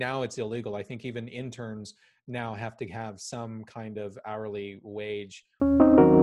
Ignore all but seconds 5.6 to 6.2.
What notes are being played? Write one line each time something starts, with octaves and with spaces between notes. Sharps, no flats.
D#2 C#4
C4 D#4
D#3 F#3 F#4 A#4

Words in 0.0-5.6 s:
now it's illegal. I think even interns now have to have some kind of hourly wage